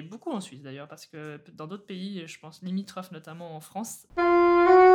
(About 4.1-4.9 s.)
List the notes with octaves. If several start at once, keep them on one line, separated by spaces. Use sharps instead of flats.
F4
F#4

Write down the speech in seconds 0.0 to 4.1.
beaucoup en Suisse d'ailleurs, parce que dans d'autres pays, je pense limitrophes, notamment en France,